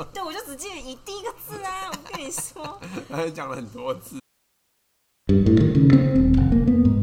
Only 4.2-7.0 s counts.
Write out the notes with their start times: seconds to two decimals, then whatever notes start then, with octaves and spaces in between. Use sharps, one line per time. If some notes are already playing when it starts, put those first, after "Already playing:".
5.29 G2
5.46 A2
5.60 D#3
5.75 C#3
5.93 C4
6.16 D#1
6.37 F1
6.52 A#3
6.67 B3
6.85 G#2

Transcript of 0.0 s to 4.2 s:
对，我就只记得以第一个字啊，我跟你说。还讲了很多次、啊。